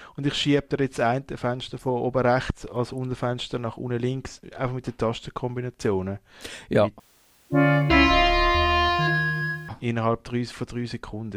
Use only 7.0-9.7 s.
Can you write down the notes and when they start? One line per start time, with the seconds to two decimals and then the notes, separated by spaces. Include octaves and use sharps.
7.52 D3 C#4 F4 D5
7.90 C#2 C#4 E4 F4
8.09 D1 D#5
8.54 D#2
8.98 D#3 G#6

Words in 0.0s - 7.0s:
und ich schiebe da jetzt das eine Fenster von oben rechts als Unterfenster nach unten links, einfach mit den Tastenkombinationen. Ja.